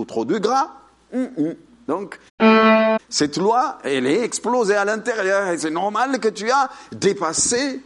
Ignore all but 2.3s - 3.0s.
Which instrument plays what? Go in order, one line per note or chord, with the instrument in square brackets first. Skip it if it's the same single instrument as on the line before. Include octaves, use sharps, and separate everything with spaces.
[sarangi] A3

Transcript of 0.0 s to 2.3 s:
ou trop du gras, donc